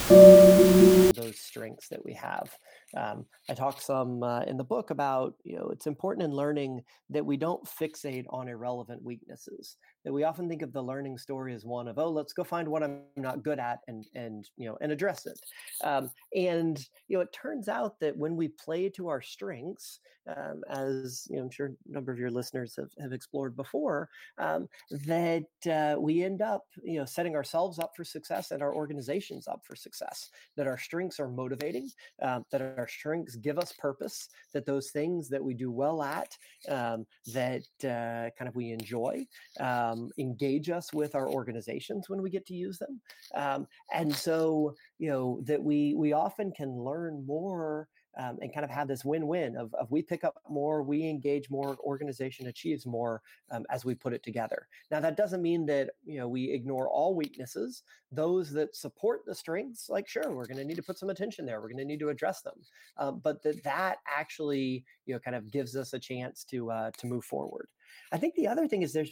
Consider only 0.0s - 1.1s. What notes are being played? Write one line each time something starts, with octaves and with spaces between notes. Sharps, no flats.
F#3 D5
F#3
F#3
F#3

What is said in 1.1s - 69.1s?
those strengths that we have. Um, I talk some uh, in the book about, you know, it's important in learning that we don't fixate on irrelevant weaknesses. That we often think of the learning story as one of, oh, let's go find what I'm not good at and and you know and address it. Um, and you know, it turns out that when we play to our strengths, um, as you know, I'm sure a number of your listeners have, have explored before, um, that uh, we end up you know setting ourselves up for success and our organizations up for success. That our strengths are motivating, um, that our strengths give us purpose, that those things that we do well at, um, that uh, kind of we enjoy, um, engage us with our organizations when we get to use them. Um, and so, you know, that we we often can learn more um, and kind of have this win-win of, of we pick up more, we engage more, organization achieves more um, as we put it together. Now that doesn't mean that you know we ignore all weaknesses. Those that support the strengths, like sure, we're going to need to put some attention there. We're going to need to address them, um, but that that actually you know kind of gives us a chance to uh, to move forward. I think the other thing is there's